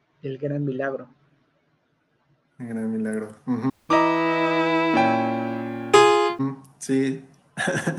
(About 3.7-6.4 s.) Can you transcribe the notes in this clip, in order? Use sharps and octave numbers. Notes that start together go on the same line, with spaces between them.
E3 E4 D#5 A#5 D6
A#2 C#4 G5
F4 G#4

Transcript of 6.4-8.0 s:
Sí.